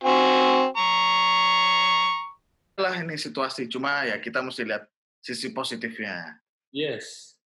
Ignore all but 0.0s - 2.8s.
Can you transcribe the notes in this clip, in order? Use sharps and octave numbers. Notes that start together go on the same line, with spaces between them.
C4 F#4 G#5
A#5 C#6